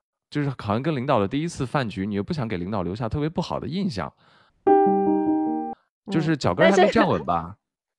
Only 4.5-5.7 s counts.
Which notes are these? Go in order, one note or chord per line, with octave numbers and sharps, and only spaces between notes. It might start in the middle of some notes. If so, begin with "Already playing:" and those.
D#4 G4
G3
D#4
D#4
A#3